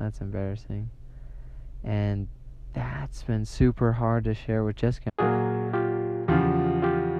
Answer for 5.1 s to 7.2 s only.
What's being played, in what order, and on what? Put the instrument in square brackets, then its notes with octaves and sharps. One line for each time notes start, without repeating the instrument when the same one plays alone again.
[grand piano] A#2 F#3 A#3 [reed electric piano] F#4 G#4
[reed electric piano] F4 G4
[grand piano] E2 C#3 F3 [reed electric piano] F4 G4
[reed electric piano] F4 G4